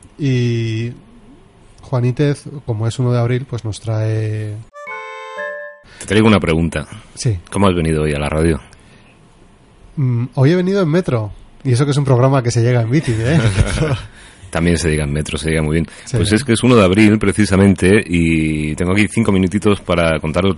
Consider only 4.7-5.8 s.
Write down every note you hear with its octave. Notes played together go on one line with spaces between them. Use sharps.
D5
A4 C5 F#6 C#7
D5 G#6 A6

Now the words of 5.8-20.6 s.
Te traigo una pregunta. Sí. ¿Cómo has venido hoy a la radio? Mm, hoy he venido en metro y eso que es un programa que se llega en bici, ¿eh? También se diga en metro, se diga muy bien. Sí. Pues es que es 1 de abril precisamente y tengo aquí cinco minutitos para contaros